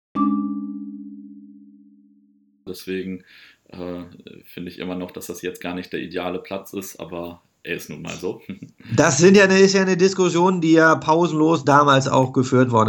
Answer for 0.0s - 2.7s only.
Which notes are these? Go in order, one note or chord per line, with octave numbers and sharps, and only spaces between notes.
G#3 C#4 D4 D6